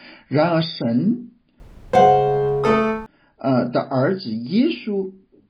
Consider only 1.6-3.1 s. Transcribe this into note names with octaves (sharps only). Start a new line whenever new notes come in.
C#3 G#3 C5 F5 F#5
A3 A4 D#6